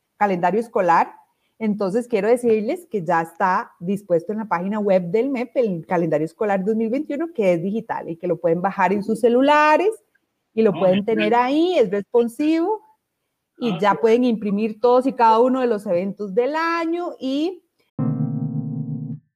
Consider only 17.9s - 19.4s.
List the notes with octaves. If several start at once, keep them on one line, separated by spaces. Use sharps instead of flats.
B2 D3 D#3 A3 A#3 C4